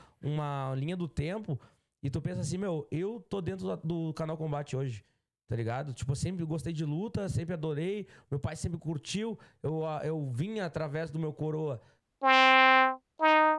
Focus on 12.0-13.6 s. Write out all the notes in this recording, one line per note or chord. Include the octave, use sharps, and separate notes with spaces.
C4
D#4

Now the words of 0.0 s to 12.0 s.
uma linha do tempo e tu pensa assim, meu, eu tô dentro do, do canal combate hoje. Tá ligado? Tipo, eu sempre gostei de luta, sempre adorei. Meu pai sempre curtiu. Eu, ah, eu vim através do meu coroa